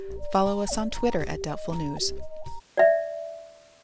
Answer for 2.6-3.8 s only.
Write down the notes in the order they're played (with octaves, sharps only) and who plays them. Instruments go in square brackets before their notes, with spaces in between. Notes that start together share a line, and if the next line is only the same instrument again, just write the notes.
[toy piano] D5 E5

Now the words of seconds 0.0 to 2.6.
follow us on Twitter at Doubtful News.